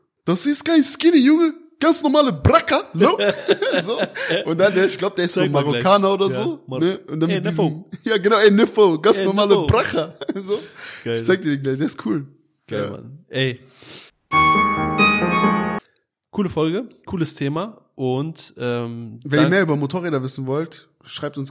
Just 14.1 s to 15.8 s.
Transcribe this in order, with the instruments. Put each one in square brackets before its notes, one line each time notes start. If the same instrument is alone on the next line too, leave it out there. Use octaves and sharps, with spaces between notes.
[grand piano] D#2 [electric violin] C#6
[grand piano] G#3
D#2
[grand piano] G#3 [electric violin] D#6
[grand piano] F3
[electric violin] C#6
[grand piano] G#3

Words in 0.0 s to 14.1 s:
das ist kein Skinny, Junge. Ganz normale Bracker, no? so. Und dann, der, ich glaube, der ist so Zeig mal Marokkaner oder Ja, so. Ne? Und dann Ey, mit diesem, ja genau, ey, Niffo, ganz Ey, normale Neffo. Bracher. so. Geil. Ich zeig dir den gleich, der ist cool. Geil, Ja. Mann. Ey,